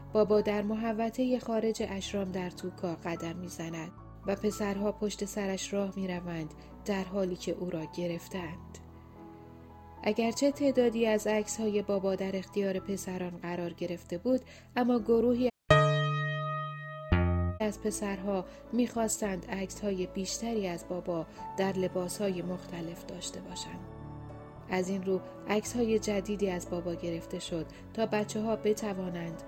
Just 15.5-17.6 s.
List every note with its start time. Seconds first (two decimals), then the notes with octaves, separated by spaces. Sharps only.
15.70 D3 D#5
17.12 F2